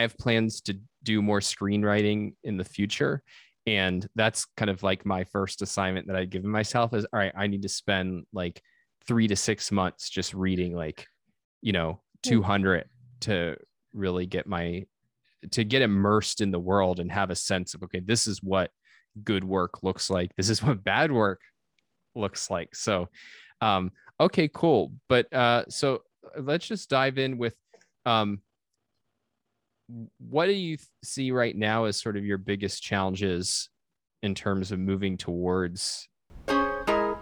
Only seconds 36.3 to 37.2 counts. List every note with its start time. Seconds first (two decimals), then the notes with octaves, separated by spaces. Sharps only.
36.48 C#4 G#4 C5 C#5
36.87 G#3 E4 G#4 A#4